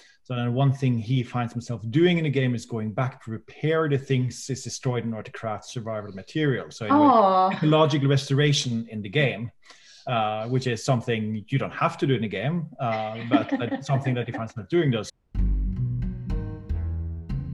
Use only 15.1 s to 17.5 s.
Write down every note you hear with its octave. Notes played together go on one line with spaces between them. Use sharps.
G1 F#3
B2 E3
F#3
G#2 D#3
E2
E2 C#3